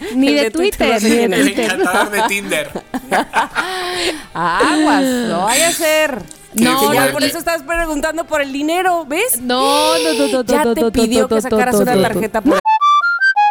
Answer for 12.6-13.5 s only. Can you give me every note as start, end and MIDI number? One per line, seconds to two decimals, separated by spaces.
12.66 12.76 81
12.81 13.00 86
13.02 13.19 89
13.20 13.30 91
13.36 13.48 80